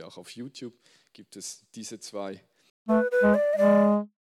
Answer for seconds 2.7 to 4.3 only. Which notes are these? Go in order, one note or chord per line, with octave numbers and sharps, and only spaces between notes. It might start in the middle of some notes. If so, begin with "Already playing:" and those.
A3 B4
B4
G#3
D5
D#5
G#3 D5